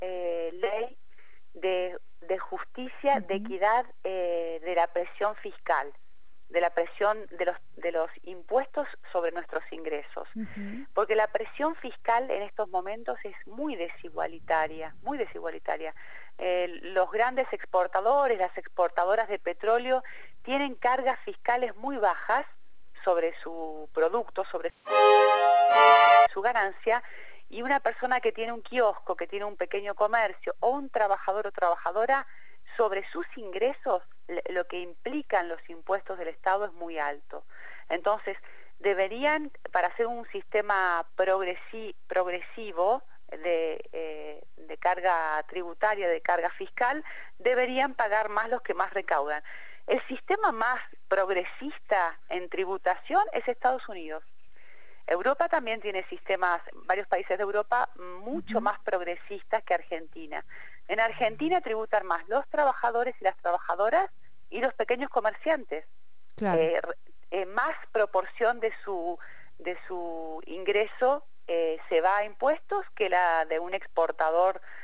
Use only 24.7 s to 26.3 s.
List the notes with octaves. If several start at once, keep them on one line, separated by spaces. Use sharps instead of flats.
G#4 C5 D#5
F5
A4 D5 F5 B5 F6 C7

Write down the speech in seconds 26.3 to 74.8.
su ganancia, y una persona que tiene un kiosco, que tiene un pequeño comercio, o un trabajador o trabajadora, sobre sus ingresos, lo que implican los impuestos del Estado es muy alto. Entonces, deberían, para hacer un sistema progresivo eh, de, carga tributaria, de carga fiscal, deberían pagar más los que más recaudan. El sistema más progresista en tributación es Estados Unidos. Europa también tiene sistemas, varios países de Europa, mucho más progresistas que Argentina. En Argentina tributan más los trabajadores y las trabajadoras y los pequeños comerciantes. Eh, eh, más proporción de su, de su ingreso eh, se va a impuestos que la de un exportador